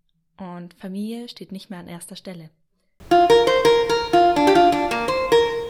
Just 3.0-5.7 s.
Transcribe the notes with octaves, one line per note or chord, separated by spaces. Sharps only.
F4
A#4
C5
A#4
A#4
F4
D4
G4
F4
D4
A#3
C5
A#4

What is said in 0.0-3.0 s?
und Familie steht nicht mehr an erster Stelle.